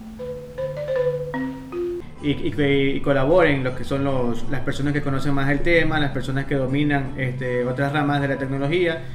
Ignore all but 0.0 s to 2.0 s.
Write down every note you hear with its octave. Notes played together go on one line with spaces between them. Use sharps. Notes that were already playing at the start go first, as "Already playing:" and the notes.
Already playing: A3
D3 B4
D3 C5
D5
C5
D3 B4
C4
F4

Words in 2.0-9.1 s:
Y, y y colaboren los que son los, las personas que conocen más el tema, las personas que dominan este, otras ramas de la tecnología.